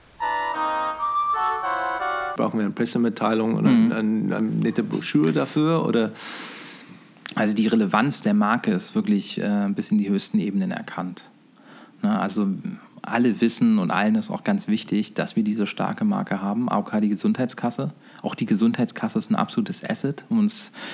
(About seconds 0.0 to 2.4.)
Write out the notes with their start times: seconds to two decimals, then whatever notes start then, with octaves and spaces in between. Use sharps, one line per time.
0.21 D4 E4 B4 A5 A#5
0.54 A#3 C4 D#4
1.00 D6
1.34 F#4 A4
1.63 E4 F4 C5 C#5 F#5
2.00 F#4 G4 D5 F5 F#5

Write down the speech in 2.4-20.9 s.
brauchen wir eine Pressemitteilung oder mhm. eine, eine, eine nette Broschüre dafür oder also die Relevanz der Marke ist wirklich äh, bis in die höchsten Ebenen erkannt. Ne? Also alle wissen und allen ist auch ganz wichtig, dass wir diese starke Marke haben. AOK die Gesundheitskasse. Auch die Gesundheitskasse ist ein absolutes Asset, um uns,